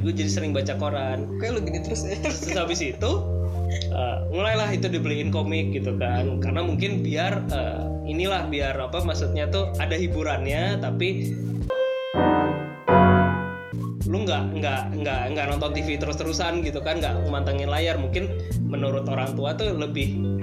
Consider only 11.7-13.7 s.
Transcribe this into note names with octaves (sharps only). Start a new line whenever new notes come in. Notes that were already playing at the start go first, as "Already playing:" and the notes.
Already playing: C5
F2 D3 G3 B3 D#4
G1 F#2 C#3 B4